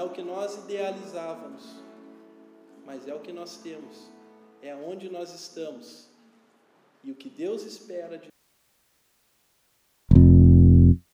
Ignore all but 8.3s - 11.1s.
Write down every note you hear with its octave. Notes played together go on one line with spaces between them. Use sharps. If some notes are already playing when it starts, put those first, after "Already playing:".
F1 F2